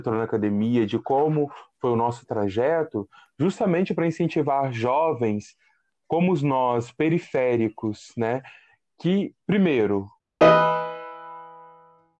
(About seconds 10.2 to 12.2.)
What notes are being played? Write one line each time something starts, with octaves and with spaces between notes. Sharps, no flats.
E3 B4 D#5